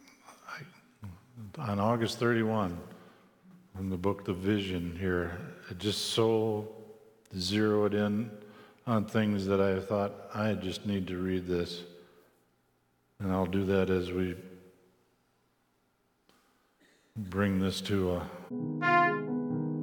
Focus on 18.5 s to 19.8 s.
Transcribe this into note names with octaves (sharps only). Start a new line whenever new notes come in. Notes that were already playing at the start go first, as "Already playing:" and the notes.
Already playing: C3 G#3 B3
D#3
C3 F4
G#3
B3
D#3